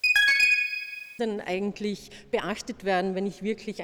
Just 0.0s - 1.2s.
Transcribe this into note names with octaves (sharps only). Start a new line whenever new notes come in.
D#7
G#6
C#7
D#7